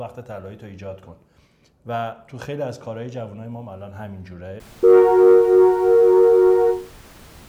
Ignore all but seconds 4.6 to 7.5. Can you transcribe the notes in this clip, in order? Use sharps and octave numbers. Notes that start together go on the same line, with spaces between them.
F#4 A#4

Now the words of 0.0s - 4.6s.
وقت طلایی تو ایجاد کن. و تو خیلی از کارهای جوانای ما الان همین جوره.